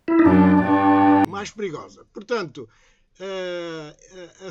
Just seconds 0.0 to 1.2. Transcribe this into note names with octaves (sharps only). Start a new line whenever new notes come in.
E4
D#4
F#2 D4
G2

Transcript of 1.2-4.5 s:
Mais perigosa. Portanto, uh,